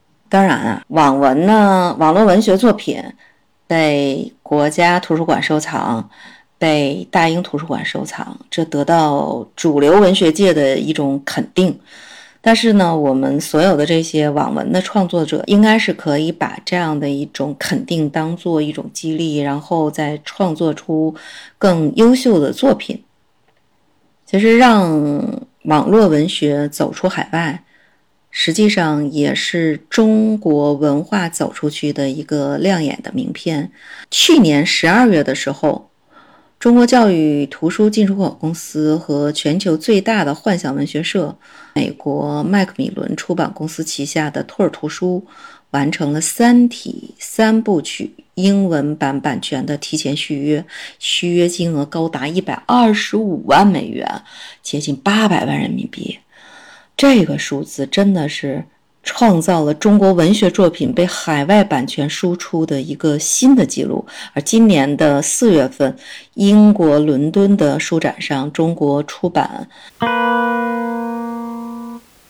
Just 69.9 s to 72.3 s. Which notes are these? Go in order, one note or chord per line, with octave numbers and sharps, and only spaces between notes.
A#3 B4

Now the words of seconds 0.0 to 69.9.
当然啊，网文呢，网络文学作品被国家图书馆收藏，被大英图书馆收藏，这得到主流文学界的一种肯定。但是呢，我们所有的这些网文的创作者，应该是可以把这样的一种肯定当做一种激励，然后再创作出更优秀的作品。其实，让网络文学走出海外，实际上也是中国文化走出去的一个亮眼的名片。去年十二月的时候。中国教育图书进出口公司和全球最大的幻想文学社——美国麦克米伦出版公司旗下的托尔图书，完成了《三体》三部曲英文版版权的提前续约，续约金额高达一百二十五万美元，接近八百万人民币。这个数字真的是。创造了中国文学作品被海外版权输出的一个新的记录。而今年的四月份，英国伦敦的书展上，中国出版